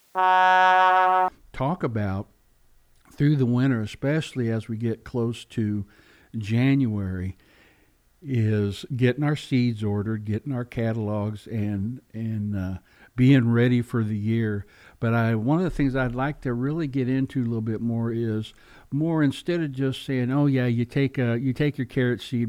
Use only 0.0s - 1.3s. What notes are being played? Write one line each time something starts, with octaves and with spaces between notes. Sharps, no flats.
F#3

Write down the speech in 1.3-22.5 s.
talk about through the winter, especially as we get close to January, is getting our seeds ordered, getting our catalogs, and and uh, being ready for the year. But I one of the things I'd like to really get into a little bit more is more instead of just saying, "Oh yeah, you take a you take your carrot seed